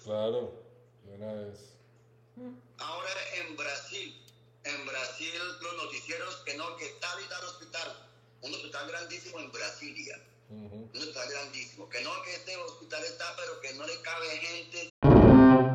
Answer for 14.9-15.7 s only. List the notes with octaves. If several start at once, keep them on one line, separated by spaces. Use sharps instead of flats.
C#3
A#2
G2
A2
C3